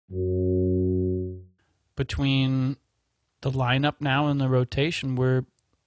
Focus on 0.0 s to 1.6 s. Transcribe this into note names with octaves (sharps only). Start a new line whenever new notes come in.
F#2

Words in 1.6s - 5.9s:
between the lineup now and the rotation, we're